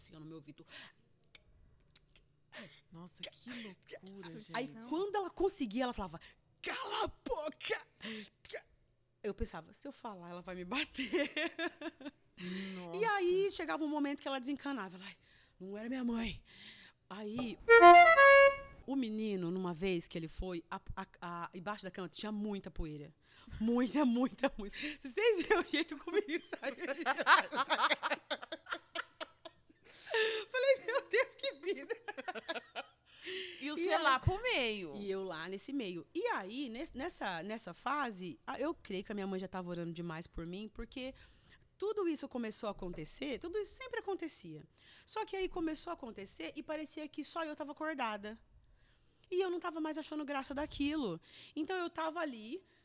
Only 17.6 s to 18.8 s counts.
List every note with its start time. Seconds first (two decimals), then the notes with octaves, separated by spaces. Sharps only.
17.70 A#4
17.82 F4
17.93 F5
18.05 E5
18.17 C#5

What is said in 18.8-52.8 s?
o menino, numa vez que ele foi, a, a- a- embaixo da cama tinha muita poeira. Muita, muita, muita. Se vocês verem o jeito que o menino saiu cama. Falei, meu Deus, que vida. E o ela- lá pro meio. E eu lá nesse meio. E aí, nes- nessa, nessa fase, eu creio que a minha mãe já estava orando demais por mim, porque tudo isso começou a acontecer, tudo isso sempre acontecia. Só que aí começou a acontecer e parecia que só eu estava acordada. E eu não estava mais achando graça daquilo. Então eu estava ali,